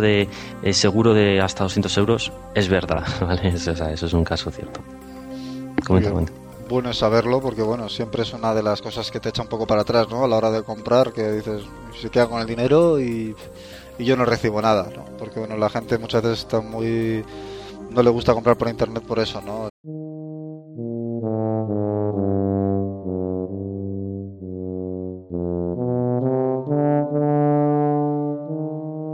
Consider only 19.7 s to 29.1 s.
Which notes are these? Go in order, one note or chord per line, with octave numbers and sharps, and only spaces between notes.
D#3
A#2
A2
G#2
G2
F#2
G2
F#2
F2
B2
C3
D3
D3
D#3